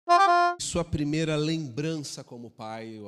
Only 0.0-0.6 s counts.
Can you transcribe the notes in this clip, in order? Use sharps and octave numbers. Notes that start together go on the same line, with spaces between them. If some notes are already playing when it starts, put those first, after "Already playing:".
F4
G4
F4